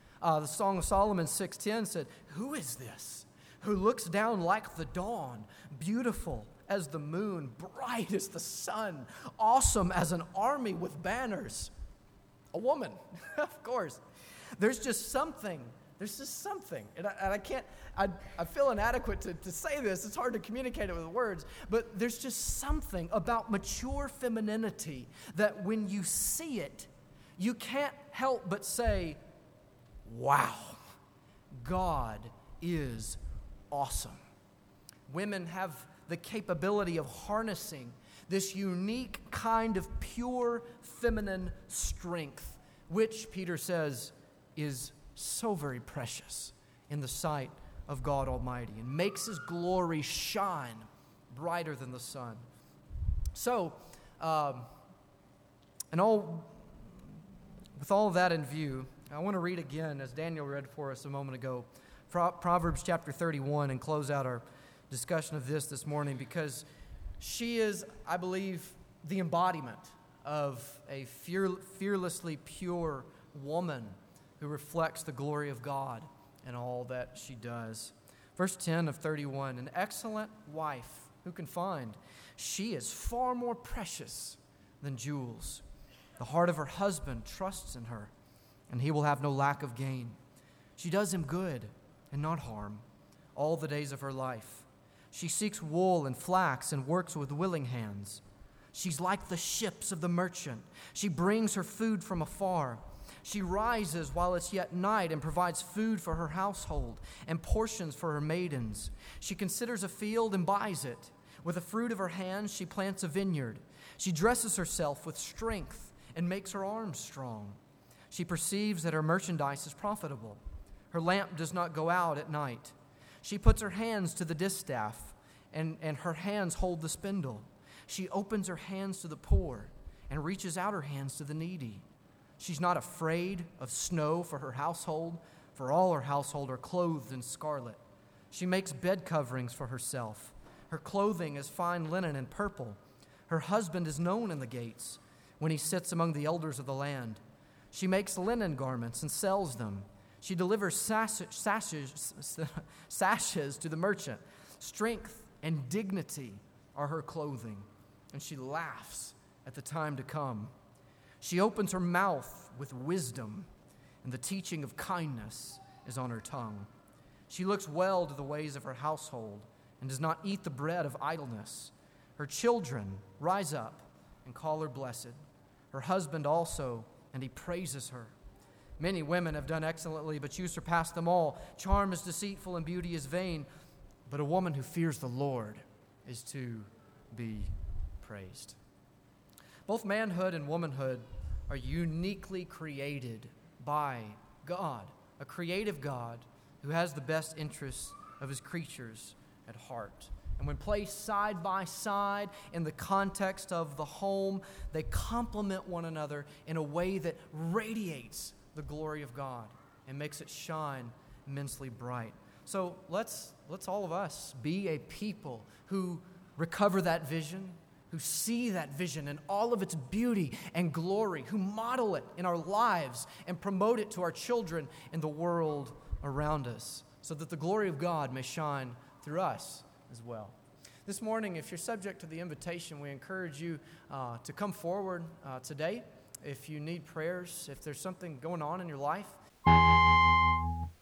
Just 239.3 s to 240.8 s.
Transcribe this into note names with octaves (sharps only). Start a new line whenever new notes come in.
E2 G#5 C6